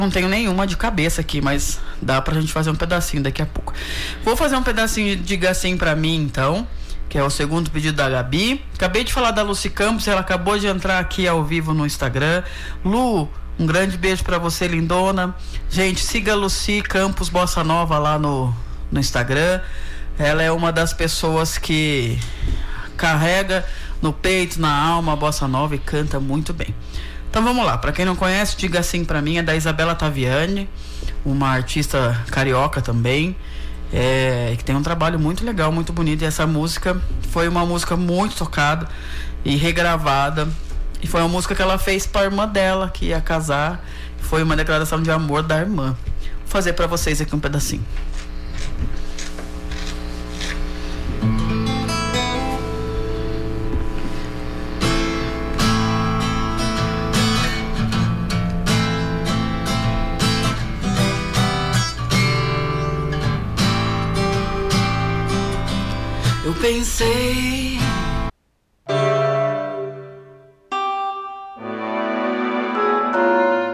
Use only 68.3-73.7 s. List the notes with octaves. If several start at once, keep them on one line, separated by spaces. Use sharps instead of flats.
G2 C#3 G3 G4 E5
G4
A2 B3 F#4 D5
G#4 E6
F4 C#5 A#5 F#6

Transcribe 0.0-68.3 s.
não tenho nenhuma de cabeça aqui, mas dá pra gente fazer um pedacinho daqui a pouco. Vou fazer um pedacinho de Diga Assim pra mim, então, que é o segundo pedido da Gabi. Acabei de falar da Lucy Campos, ela acabou de entrar aqui ao vivo no Instagram. Lu, um grande beijo para você, lindona. Gente, siga a Lucy Campos Bossa Nova lá no, no Instagram. Ela é uma das pessoas que carrega no peito, na alma a bossa nova e canta muito bem. Então vamos lá, para quem não conhece, diga assim para mim, é da Isabela Taviani, uma artista carioca também, é, que tem um trabalho muito legal, muito bonito. E essa música foi uma música muito tocada e regravada. E foi uma música que ela fez para a irmã dela, que ia casar. Foi uma declaração de amor da irmã. Vou fazer para vocês aqui um pedacinho. Pensei